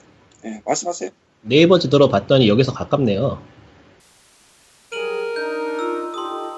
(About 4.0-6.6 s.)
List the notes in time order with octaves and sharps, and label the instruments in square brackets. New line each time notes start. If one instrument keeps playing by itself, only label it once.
[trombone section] F#3 G3 G#4 [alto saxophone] A#4 [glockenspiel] D#7 F#7
[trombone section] D4 D#4 [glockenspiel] G6
[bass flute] F4 [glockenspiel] E6
[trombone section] D#4 G4 A4 [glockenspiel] C6 D#6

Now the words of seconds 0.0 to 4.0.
네, 말씀하세요. 네이버 지도로 봤더니 여기서 가깝네요.